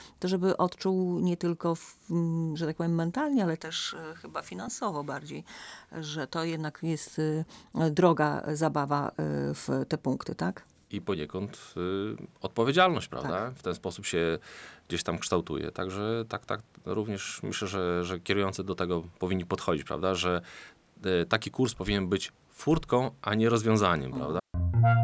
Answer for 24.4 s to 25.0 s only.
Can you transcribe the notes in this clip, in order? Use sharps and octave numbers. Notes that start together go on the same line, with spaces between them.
F2
A#2
F5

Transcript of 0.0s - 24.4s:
to żeby odczuł nie tylko, w, że tak powiem, mentalnie, ale też e, chyba finansowo bardziej, że to jednak jest e, droga zabawa e, w te punkty, tak? i poniekąd y, odpowiedzialność, prawda? Tak. W ten sposób się gdzieś tam kształtuje. Także tak, tak, również myślę, że, że kierujący do tego powinni podchodzić, prawda? Że y, taki kurs powinien być furtką, a nie rozwiązaniem, No prawda?